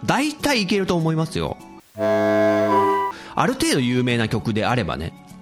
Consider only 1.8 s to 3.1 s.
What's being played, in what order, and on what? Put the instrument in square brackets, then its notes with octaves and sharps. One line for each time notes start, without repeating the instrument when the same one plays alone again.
[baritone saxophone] G#2 [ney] E5
[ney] G4 [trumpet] B5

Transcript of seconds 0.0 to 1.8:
大体いけると思いますよ。